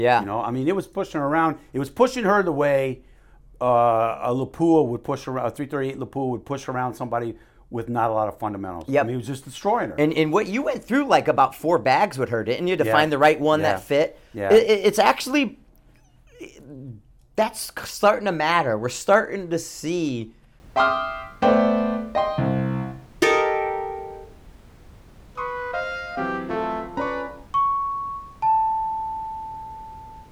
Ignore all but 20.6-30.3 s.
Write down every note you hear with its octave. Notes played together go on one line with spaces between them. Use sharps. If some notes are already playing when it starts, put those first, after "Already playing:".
E5 G5 C6 D6 D#6 F6
A3 B3 C5 D5 G5
D#5 G5 C6
C2
G4 A4 A#4 D#5
B4 C6 C#6 D#6
C5 D#5 F5
E3 F#3 C4 G4
A3 F4 A4
C#4 B4 D5 A#5 C#6
C#6
A5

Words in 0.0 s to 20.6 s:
Yeah. You know, I mean, it was pushing her around. It was pushing her the way uh, a Lapua would push around, a 338 Lapua would push around somebody with not a lot of fundamentals. Yeah, I mean, it was just destroying her. And and what you went through like about four bags with her, didn't you, to Yeah. find the right one Yeah. that fit? Yeah. It- it- it's actually that's starting to matter. We're starting to see